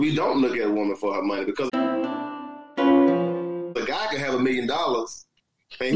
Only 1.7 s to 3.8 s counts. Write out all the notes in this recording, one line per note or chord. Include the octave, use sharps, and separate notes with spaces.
C4 E4
D4
C#4 F4 B4
F3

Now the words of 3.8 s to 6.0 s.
a guy can have a million dollars and